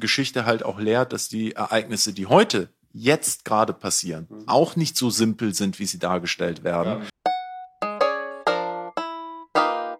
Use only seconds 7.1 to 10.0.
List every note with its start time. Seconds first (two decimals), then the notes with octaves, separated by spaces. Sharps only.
7.26 F#5
7.82 G#3
8.01 C#4 G#4 C#5 D5
8.47 F3 D4 A#4 D5 A#5
8.97 E4
9.55 A#3 D#4 F4 G4 B4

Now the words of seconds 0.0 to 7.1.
Geschichte halt auch lehrt, dass die Ereignisse, die heute, jetzt gerade passieren, auch nicht so simpel sind, wie sie dargestellt werden.